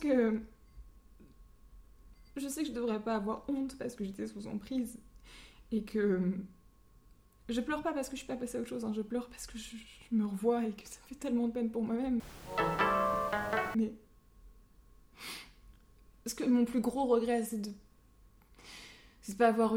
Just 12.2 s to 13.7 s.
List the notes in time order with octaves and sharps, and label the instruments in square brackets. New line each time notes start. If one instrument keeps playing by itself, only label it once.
[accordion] D#3 F#3
[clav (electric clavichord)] E3 A4 E5
[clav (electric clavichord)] G3 E4 A4 [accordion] A3 C5 D5
[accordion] G#2 [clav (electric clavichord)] G#3
[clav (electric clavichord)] A3 F#4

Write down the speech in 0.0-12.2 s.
que. Je sais que je devrais pas avoir honte parce que j'étais sous emprise. Et que. Je pleure pas parce que je suis pas passée à autre chose, hein. je pleure parce que je, je me revois et que ça fait tellement de peine pour moi-même,